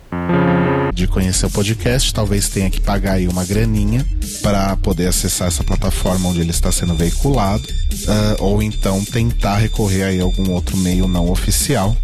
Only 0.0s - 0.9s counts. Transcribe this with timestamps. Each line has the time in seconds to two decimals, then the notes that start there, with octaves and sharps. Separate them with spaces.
0.12 F2
0.29 C#3 F3
0.47 F2
0.65 C#3 F3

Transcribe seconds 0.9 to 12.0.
de conhecer o podcast, talvez tenha que pagar aí uma graninha para poder acessar essa plataforma onde ele está sendo veiculado. Ah, ou então tentar recorrer aí a algum outro meio não oficial.